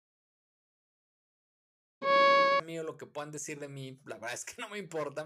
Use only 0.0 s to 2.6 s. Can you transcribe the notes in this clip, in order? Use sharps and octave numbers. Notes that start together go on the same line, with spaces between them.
C#5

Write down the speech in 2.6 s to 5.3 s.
mí o lo que puedan decir de mí, la verdad es que no me importa,